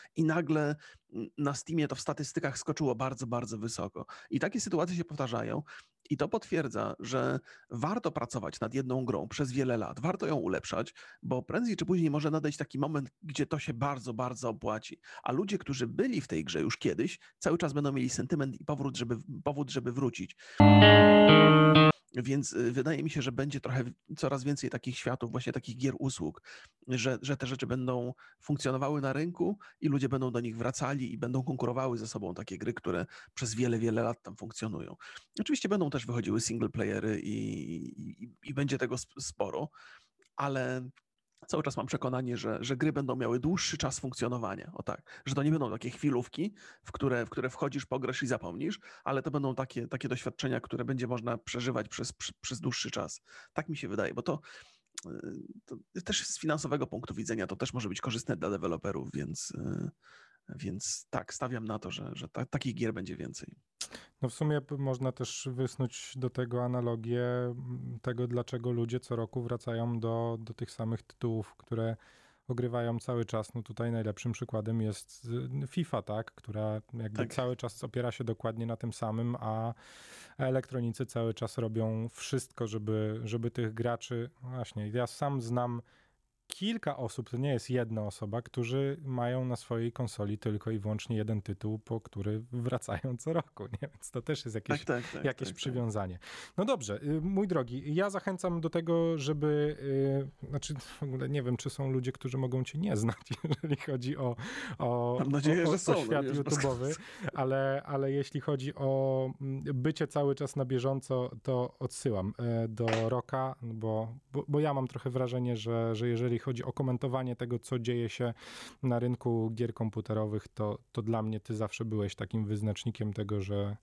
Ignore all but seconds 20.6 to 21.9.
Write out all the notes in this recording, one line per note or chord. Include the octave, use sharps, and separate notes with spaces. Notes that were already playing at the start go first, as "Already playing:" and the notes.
Already playing: G#2 D4
G#3
D#3
D#3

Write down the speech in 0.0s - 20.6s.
I nagle na Steamie to w statystykach skoczyło bardzo, bardzo wysoko. I takie sytuacje się powtarzają. I to potwierdza, że warto pracować nad jedną grą przez wiele lat, warto ją ulepszać, bo prędzej czy później może nadejść taki moment, gdzie to się bardzo, bardzo opłaci. A ludzie, którzy byli w tej grze już kiedyś, cały czas będą mieli sentyment i powrót, żeby, powód, żeby wrócić.